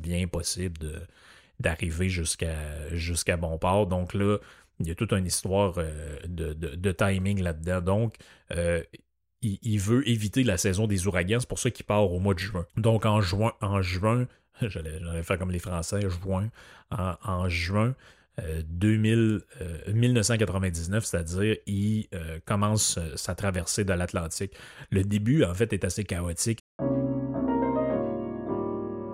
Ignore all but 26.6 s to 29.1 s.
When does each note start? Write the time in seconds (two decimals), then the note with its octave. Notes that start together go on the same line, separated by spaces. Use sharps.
26.79 C2 C3 G3 A#3 C#4 C#5
27.34 C2 C3 G3 A#3 C#4 C#5
27.48 A#4
27.62 C5
27.75 D#5
27.90 G#2 G3 A#3 F4 C#5
28.46 G#2 G3 A#3 F4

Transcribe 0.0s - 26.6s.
devient impossible d'arriver jusqu'à jusqu'à bon port. Donc là, il y a toute une histoire euh, de, timing là-dedans. Donc, euh, il, veut éviter la saison des ouragans. C'est pour ça qu'il part au mois de juin. Donc, en juin, en juin, j'allais faire comme les Français, juin, en juin, 2000, euh, 1999, euh, c'est-à-dire il euh, commence sa traversée de l'Atlantique. Le début, en fait, est assez chaotique.